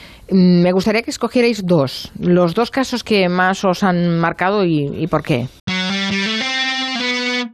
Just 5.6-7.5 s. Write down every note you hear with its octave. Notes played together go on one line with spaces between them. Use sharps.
F#3
G3
G3
A3
C4
A#3
B3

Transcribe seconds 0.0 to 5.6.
mm, me gustaría que escogierais dos. Los dos casos que más os han marcado y, y por qué.